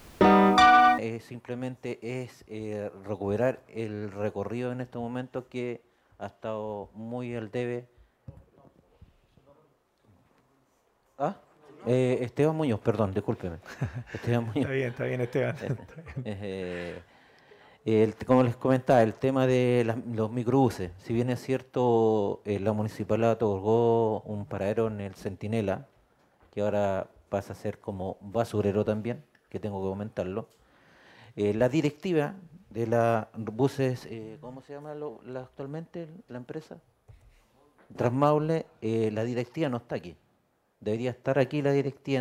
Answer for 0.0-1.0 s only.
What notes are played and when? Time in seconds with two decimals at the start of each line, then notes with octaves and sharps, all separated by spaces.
0.21 G3 B3 D#4
0.58 F#5 D6 F#6 A#6